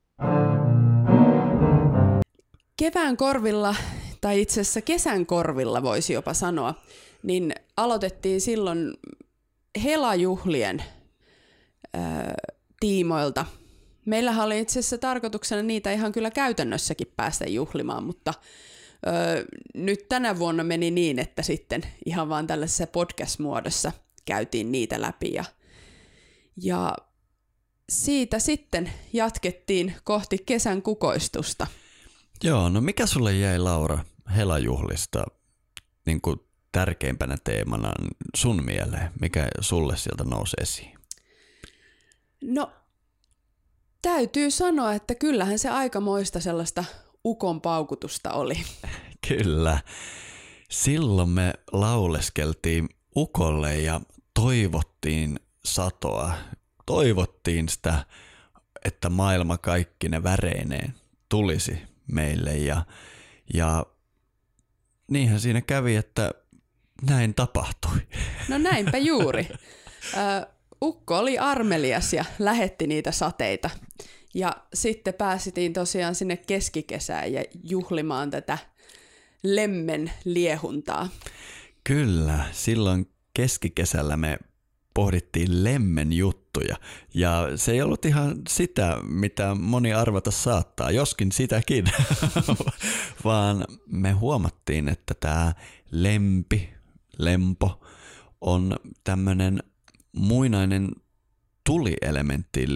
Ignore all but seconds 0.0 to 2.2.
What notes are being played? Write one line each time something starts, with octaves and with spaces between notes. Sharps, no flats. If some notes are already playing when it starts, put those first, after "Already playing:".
A2 D3 F3
A#2
B2 D3 D#3 F#3 A#3 B3
F#1 C#2 D3 D#3
D2 G2 C3